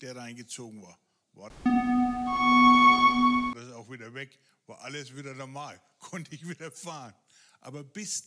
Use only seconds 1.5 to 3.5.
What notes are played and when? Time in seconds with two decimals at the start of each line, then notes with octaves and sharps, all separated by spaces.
1.66 B3
2.31 C#6